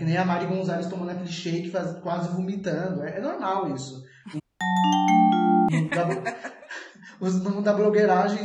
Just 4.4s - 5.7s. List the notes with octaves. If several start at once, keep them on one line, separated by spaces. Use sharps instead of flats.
F#3 A5
A5
D4
G5
A3 G5
F4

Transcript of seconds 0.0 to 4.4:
que nem a Mari Gonzalez tomando aquele shake faz, quase vomitando. É, é normal isso. No